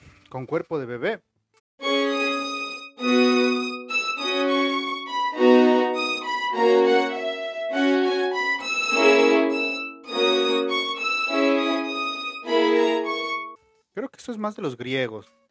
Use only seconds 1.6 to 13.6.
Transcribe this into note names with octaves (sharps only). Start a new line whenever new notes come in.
C#4 G#4 C#6
D#6
B3 F#4 D#6
E6
C#4 F#4 D#6
C#6
B5
B3 D#4 F#4 A#5
D#6
B5
A#3 C#4 F#4 A#5
F#5
E5
C#4 F#4 F#5
G#5
B5
E6
A#3 C#4 E4 G#4
E6
A#3 C#4 F#4 D#6
C#6
E6
C#4 E4 G#4
D#6
D#6
A#3 E4 G#4 B5
A#5
C#6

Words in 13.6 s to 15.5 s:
Creo que eso es más de los griegos,